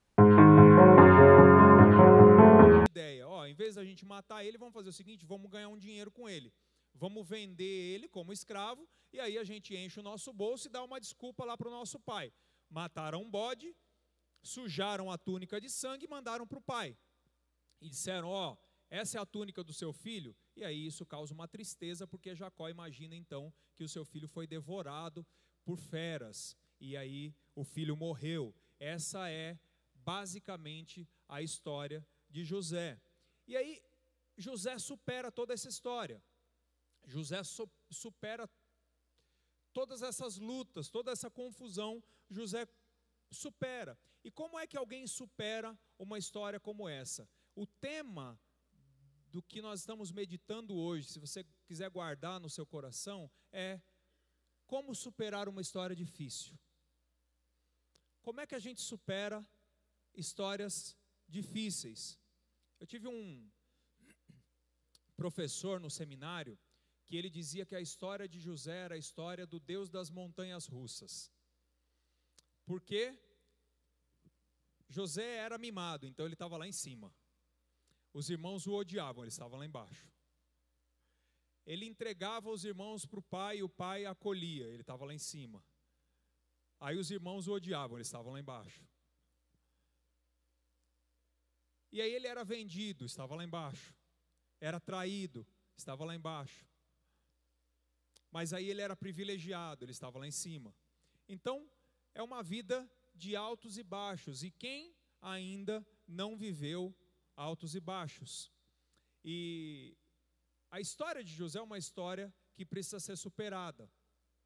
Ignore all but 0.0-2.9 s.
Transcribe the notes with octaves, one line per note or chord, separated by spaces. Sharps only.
G#2
D#3
G#2
F#3
F#2
C#3
F#2
G#3
G#2
F#3
G#2
A3
E2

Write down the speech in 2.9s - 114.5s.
ideia: ó, em vez da gente matar ele, vamos fazer o seguinte: vamos ganhar um dinheiro com ele. Vamos vender ele como escravo e aí a gente enche o nosso bolso e dá uma desculpa lá para o nosso pai. Mataram um bode, sujaram a túnica de sangue e mandaram para o pai. E disseram: ó, essa é a túnica do seu filho, e aí isso causa uma tristeza, porque Jacó imagina então que o seu filho foi devorado por feras, e aí o filho morreu. Essa é basicamente a história de José. E aí José supera toda essa história. José supera todas essas lutas, toda essa confusão, José supera. E como é que alguém supera uma história como essa? O tema do que nós estamos meditando hoje, se você quiser guardar no seu coração, é como superar uma história difícil. Como é que a gente supera histórias difíceis? Eu tive um professor no seminário que ele dizia que a história de José era a história do Deus das montanhas russas. Porque José era mimado, então ele estava lá em cima. Os irmãos o odiavam, ele estava lá embaixo. Ele entregava os irmãos para o pai e o pai acolhia, ele estava lá em cima. Aí os irmãos o odiavam, ele estava lá embaixo. E aí ele era vendido, estava lá embaixo. Era traído, estava lá embaixo. Mas aí ele era privilegiado, ele estava lá em cima. Então, é uma vida de altos e baixos. E quem ainda não viveu altos e baixos. E a história de José é uma história que precisa ser superada.